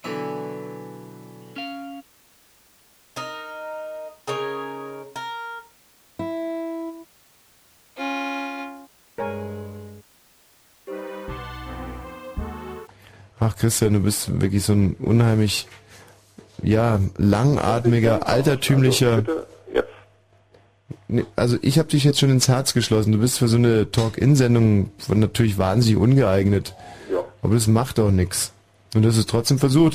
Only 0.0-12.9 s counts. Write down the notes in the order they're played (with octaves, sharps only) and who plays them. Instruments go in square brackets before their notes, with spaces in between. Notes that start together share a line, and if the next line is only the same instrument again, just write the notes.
[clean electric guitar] B2 F#3 B3 [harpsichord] D3 E3 E5
[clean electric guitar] C#4 F5
[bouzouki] D#4 A#4
C#3 D#4 A#4 C#5
A#4
[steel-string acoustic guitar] E4
[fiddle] C#4 F4
[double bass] G2 G#3 [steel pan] A#4 C#5 G#5
[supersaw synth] G3 D#4 B4 [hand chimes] G4 C5
[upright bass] B1 [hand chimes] D#4 D6 [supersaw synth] F#5 A5 C6
[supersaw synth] F2 B3 C4
C5
[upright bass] D#2 [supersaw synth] G#3 F#4 A4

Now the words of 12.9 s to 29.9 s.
Ach Christian, du bist wirklich so ein unheimlich, ja, langatmiger, altertümlicher. Bitte, jetzt. Nee, Also ich habe dich jetzt schon ins Herz geschlossen. Du bist für so eine Talk-In-Sendung natürlich wahnsinnig ungeeignet. Ja. Aber das macht auch nichts. Und das ist trotzdem versucht.